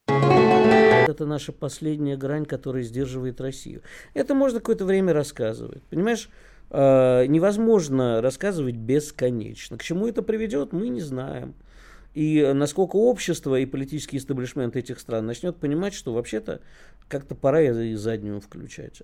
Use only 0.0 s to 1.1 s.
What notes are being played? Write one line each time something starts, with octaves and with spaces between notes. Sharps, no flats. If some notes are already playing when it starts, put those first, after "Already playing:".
C#3 G#4
F4
F#4
A3
F#4
A3
G4
B2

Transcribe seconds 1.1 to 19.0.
это наша последняя грань, которая сдерживает Россию. Это можно какое-то время рассказывать. Понимаешь, э, невозможно рассказывать бесконечно. К чему это приведет, мы не знаем. И насколько общество и политический истеблишмент этих стран начнет понимать, что вообще-то как-то пора и заднюю включать.